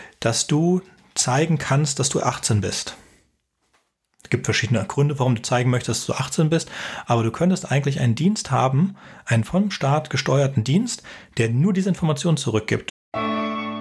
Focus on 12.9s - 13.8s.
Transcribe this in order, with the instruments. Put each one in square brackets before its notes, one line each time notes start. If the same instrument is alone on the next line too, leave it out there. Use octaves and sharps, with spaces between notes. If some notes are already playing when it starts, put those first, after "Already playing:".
[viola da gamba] A2 D4 [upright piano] E5 [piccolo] C#6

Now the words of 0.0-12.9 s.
dass du zeigen kannst, dass du 18 bist gibt verschiedene Gründe, warum du zeigen möchtest, dass du 18 bist, aber du könntest eigentlich einen Dienst haben, einen vom Staat gesteuerten Dienst, der nur diese Informationen zurückgibt.